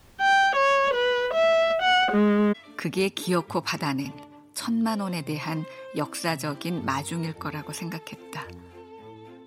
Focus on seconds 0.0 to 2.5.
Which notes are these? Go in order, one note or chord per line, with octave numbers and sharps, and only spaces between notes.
G5
C#5
B4
E5
F#5
G#3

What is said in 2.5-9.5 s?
그게 기어코 받아낸 천만 원에 대한 역사적인 마중일 거라고 생각했다.